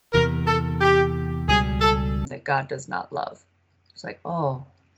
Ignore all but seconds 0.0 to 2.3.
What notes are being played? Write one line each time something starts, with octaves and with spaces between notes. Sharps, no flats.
E2 C3 E3 A#4
A4
G4
C#2 B2 G3 G#4
A4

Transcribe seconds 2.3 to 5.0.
that God does not love. It's like, oh,